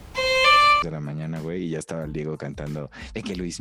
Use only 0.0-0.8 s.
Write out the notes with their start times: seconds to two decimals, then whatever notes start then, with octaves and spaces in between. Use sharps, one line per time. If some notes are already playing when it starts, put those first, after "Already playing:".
0.16 C5
0.44 D5